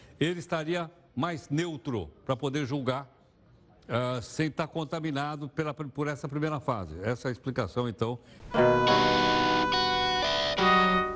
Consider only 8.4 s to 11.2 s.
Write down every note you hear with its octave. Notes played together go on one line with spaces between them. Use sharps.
B2 D#3 A#3 B4
G2 D#4 F#4 C#5
F#4
D5 E5
F#3 G3 F#4 D#5